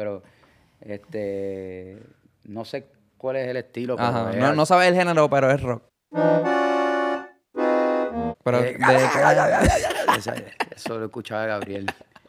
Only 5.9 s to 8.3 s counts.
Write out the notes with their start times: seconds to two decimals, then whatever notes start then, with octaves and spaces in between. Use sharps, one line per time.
6.14 E3 F3 D4 D#4
6.44 C#4 F4 F#4 D5 F#5 A5
7.57 C4 D#4 F4 F#4 G#4 B4
8.10 E2 A#3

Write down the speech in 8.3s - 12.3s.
Pero Eh, de Esa- Eso lo escuchaba Gabriel